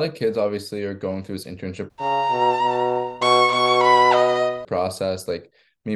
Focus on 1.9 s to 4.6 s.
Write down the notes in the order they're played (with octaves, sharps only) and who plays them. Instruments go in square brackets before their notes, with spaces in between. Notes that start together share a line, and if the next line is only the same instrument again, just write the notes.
[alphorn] C#3 [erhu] A#5
[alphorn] B2
B2
[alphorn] B2 [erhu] C#6
[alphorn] B2 [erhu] C#6
[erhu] B5
D#5